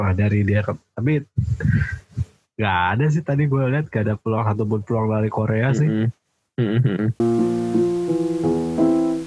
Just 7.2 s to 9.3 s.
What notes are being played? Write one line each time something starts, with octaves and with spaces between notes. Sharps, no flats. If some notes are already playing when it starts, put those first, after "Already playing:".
Already playing: A#2
F3
F3
E3
E2
E3 C4 E4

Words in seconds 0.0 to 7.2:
lah dari dia. Tapi nggak ada sih tadi gue lihat gak ada peluang satu pun peluang dari Korea sih. Mm-mm. Mm-mm.